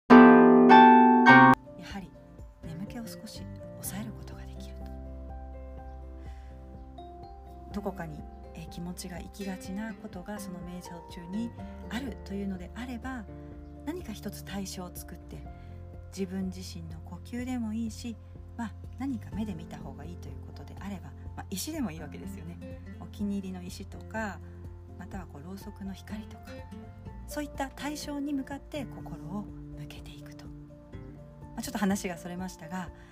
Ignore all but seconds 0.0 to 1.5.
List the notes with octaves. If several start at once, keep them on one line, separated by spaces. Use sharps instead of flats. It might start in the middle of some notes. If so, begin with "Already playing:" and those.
F3 B3 D#4 E4 G4 A4
F#4 G5 A5
C3 F#4 G5 A#5 C#6 G6